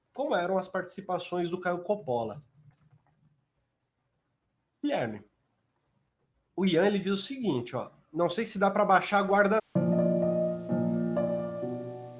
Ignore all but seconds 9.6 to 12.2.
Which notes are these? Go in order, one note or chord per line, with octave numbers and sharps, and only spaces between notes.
A#2 F3 D5
D#5
D5
D#5
A#2 F3
D5
B2